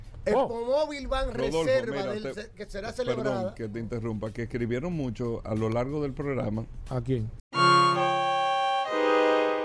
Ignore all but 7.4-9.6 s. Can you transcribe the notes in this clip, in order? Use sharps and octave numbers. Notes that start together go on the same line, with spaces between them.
C#3 F3 C#6 F6
C#5 G5
D#4 G4 G#4 B4 C5 D#5